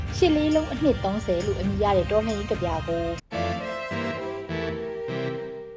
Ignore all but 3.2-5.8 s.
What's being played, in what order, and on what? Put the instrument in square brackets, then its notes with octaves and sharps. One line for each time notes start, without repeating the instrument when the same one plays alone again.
[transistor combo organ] F2 E3 A3 [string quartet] D5 F5
[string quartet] C5 E5
[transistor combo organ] G2 E3 A#3
[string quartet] E4 G4
[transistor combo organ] E2 E3 A3 [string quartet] G4 A#4
[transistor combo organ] C3 E3 G3